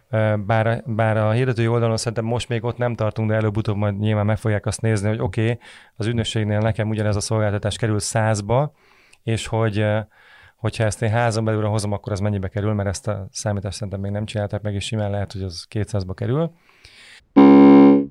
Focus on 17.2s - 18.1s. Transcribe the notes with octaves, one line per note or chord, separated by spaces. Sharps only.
C#2